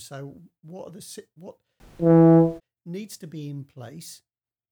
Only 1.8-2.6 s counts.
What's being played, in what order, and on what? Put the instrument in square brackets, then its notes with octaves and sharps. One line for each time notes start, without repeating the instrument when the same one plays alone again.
[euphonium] E3